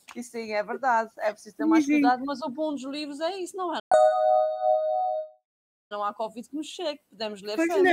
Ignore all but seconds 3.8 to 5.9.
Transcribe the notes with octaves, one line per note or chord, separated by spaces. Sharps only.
D#5 F#5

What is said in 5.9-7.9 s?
Não há Covid que nos chegue, podemos ler Pois sempre.